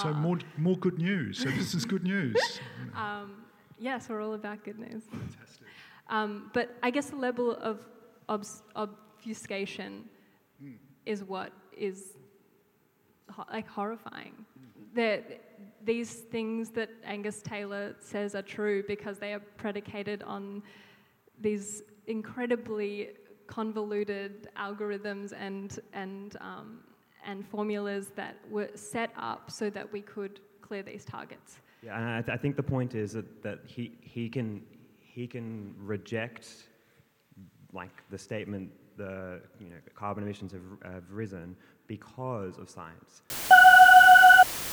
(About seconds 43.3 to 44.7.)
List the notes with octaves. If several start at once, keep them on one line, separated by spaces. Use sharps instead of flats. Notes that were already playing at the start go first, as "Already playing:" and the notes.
F#5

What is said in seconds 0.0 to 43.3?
So more, more good news. So this is good news. Um, yes, we're all about good news. Fantastic. Um, but I guess the level of obs- obfuscation Hmm. is what is ho- like horrifying. That these things that Angus Taylor says are true because they are predicated on these incredibly convoluted algorithms and and um, and formulas that were set up so that we could clear these targets. Yeah, and I, th- I think the point is that, that he, he, can, he can reject like the statement the you know, carbon emissions have, have risen because of science.